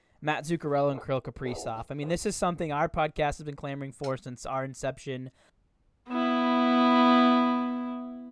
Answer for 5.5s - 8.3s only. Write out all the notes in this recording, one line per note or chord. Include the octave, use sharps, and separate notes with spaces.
B3 E4